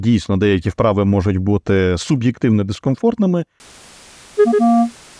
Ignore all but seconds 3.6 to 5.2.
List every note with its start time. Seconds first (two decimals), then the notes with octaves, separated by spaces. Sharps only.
4.39 G#4
4.46 A#3
4.53 G#4
4.60 A#3